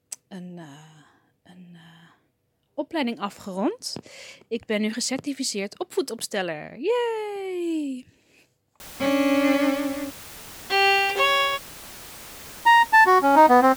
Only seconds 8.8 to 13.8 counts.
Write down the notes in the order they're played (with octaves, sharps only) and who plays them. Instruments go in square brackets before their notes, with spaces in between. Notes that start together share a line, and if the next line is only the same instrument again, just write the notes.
[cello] C#4 D4
[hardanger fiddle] G4
C#5
[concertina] A#5
A5
F#4
C#4
D#4
B3
C4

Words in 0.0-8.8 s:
een, eh, een eh, opleiding afgerond. Ik ben nu gecertificeerd opvoedopsteller. Yay!